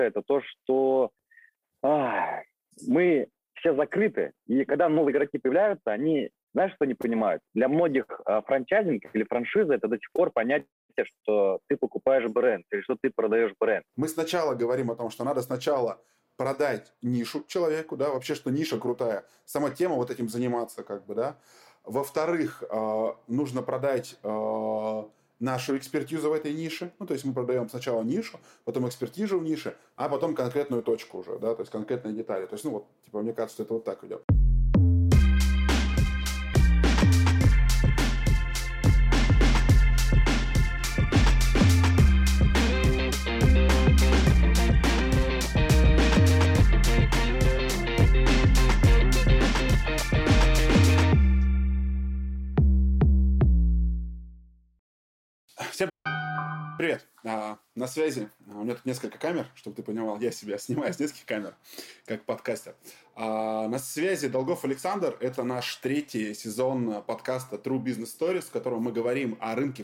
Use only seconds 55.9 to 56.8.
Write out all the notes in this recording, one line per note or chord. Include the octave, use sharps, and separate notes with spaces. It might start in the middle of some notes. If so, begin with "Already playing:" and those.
D#3 F#5 G5 D#6 F#6 G6
D6 F#6